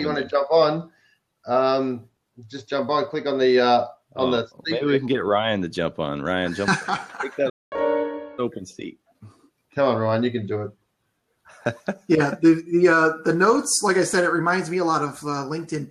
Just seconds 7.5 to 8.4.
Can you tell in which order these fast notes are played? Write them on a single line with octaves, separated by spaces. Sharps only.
C#5 A#4 D4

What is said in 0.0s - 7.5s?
you want to jump on, um, just jump on. Click on the uh, on Oh, the. maybe we can get Ryan to jump on. Ryan, jump, take that